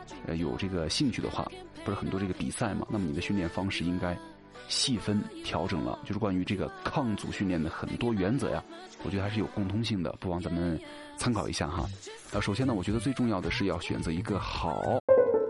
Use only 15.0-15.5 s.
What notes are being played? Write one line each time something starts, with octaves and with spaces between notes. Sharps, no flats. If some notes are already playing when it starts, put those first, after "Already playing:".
C5
B4
A#4
A4